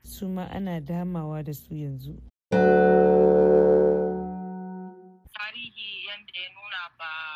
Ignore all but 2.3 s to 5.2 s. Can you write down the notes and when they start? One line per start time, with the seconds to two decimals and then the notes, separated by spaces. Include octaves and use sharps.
2.52 D2 F#3